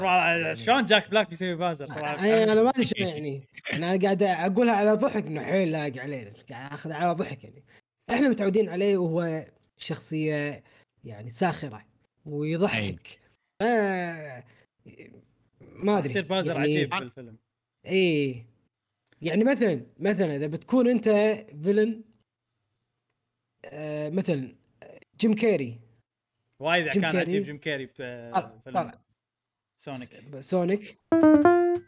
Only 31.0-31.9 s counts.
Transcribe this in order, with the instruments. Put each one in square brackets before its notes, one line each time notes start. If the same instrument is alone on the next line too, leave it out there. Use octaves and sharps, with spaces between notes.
[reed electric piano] E4
D#4
D4
F4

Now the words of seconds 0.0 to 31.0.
يعني- شلون جاك بلاك بيسوي بازر صراحة؟ يعني أنا ما أدري شلون يعني. أنا قاعد أقولها على ضحك إنه حيل لايق عليه قاعد اخذها على ضحك يعني. إحنا متعودين عليه وهو شخصية يعني ساخرة ويضحك. آه ما أدري. يصير بازر يعني عجيب بالفيلم إيه يعني مثلا مثلا إذا بتكون أنت villain آه مثلا جيم كيري. وايد كان كيري. عجيب جيم كيري بفيلم سونيك. سونيك.